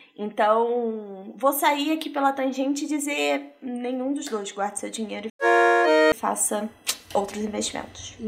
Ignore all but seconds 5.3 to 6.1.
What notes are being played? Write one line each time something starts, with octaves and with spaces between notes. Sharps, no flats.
F4 A#4 C#5
D#4 A#4 D#5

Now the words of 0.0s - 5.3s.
Então, vou sair aqui pela tangente e dizer: nenhum dos dois guarde seu dinheiro e